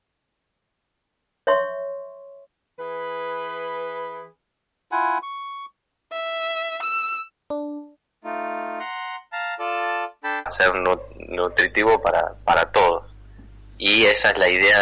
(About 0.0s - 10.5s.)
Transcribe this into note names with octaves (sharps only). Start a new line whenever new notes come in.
C#5 E5 C6 C#6
E3 G#4 B4
E4 F4 F#5 G#5
C#6
E5
E6
D4
A3 D#4 F4
F#5 A#5 C6
F5 A5 A#5
F4 A4 D5 A5
D4 A4 G5 A5 B5